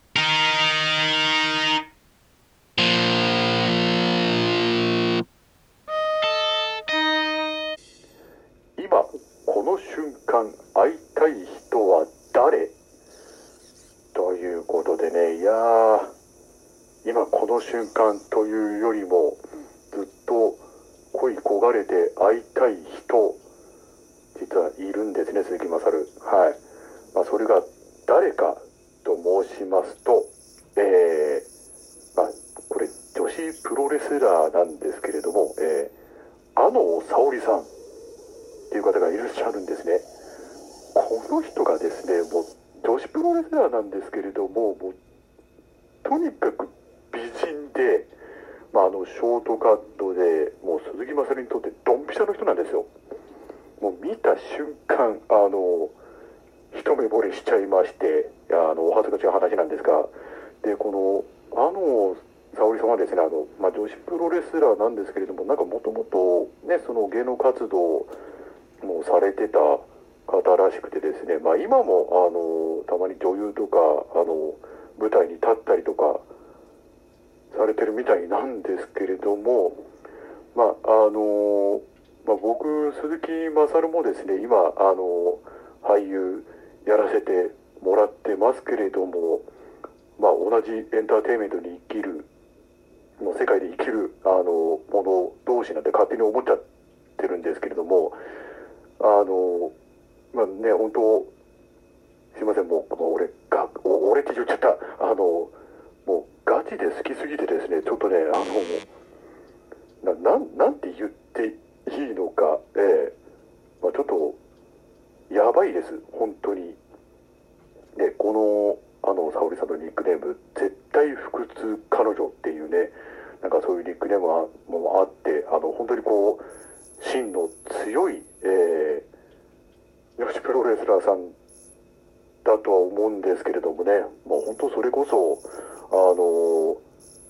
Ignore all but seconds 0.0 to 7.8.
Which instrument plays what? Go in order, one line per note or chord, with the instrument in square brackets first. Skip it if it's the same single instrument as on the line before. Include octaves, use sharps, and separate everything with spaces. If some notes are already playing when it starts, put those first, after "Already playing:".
[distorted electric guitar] D#4 A#4
[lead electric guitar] A#2 F3
[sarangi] D#5
[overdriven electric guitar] A4
[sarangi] D#4 [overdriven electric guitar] D#5